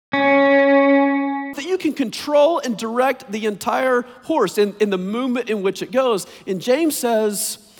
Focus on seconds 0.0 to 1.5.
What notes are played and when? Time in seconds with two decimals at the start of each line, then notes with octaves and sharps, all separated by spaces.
0.13 C#4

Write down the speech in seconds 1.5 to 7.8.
that you can control and direct the entire horse in, in the movement in which it goes. And James says,